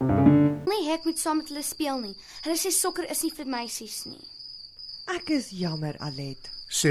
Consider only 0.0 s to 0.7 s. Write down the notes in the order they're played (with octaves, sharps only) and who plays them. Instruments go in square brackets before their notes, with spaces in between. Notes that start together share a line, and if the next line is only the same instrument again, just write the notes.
[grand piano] C3
G2
C#3
D3